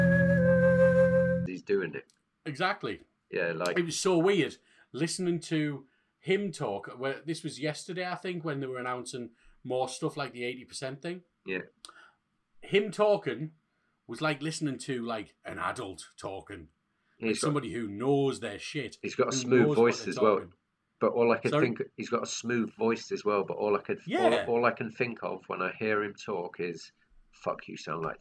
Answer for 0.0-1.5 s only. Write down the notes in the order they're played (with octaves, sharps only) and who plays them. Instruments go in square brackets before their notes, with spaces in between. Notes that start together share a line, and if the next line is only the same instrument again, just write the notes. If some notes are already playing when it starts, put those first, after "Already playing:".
Already playing: [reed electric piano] F2 C3 F3 [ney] C#5
[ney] C5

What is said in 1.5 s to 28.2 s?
he's doing it. exactly. Yeah, like It was so weird listening to him talk. Where this was yesterday, I think, when they were announcing more stuff like the eighty percent thing. yeah, Him talking was like listening to like an adult talking, like got, somebody who knows their shit. he's got a smooth voice as well. But all I could Sorry? think, he's got a smooth voice as well. But all I could, Yeah. all, all I can think of when I hear him talk is, "Fuck, you sound like